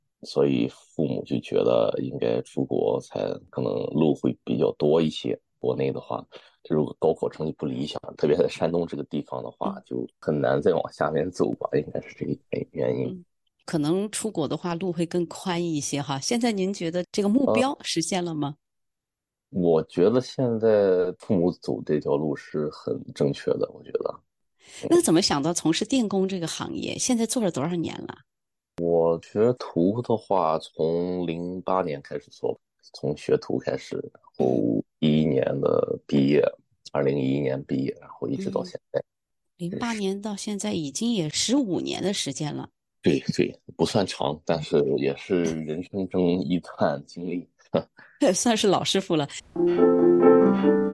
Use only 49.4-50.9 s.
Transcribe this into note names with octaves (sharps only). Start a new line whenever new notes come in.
F3
C4 E4 A4
F3
C4 E4 A4
G3
D4 A4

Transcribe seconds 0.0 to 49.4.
所以父母就觉得应该出国才可能路会比较多一些。国内的话，如果高考成绩不理想，特别在山东这个地方的话，就很难再往下面走吧，应该是这个原因。可能出国的话路会更宽一些哈。现在您觉得这个目标实现了吗？我觉得现在父母走这条路是很正确的，我觉得。那怎么想到从事电工这个行业？现在做了多少年了？我学徒的话，从零八年开始做，从学徒开始，然后一一年的毕业，二零一一年毕业，然后一直到现在。零八年到现在已经也十五年的时间了。对对，不算长，但是也是人生中一段经历。算是老师傅了。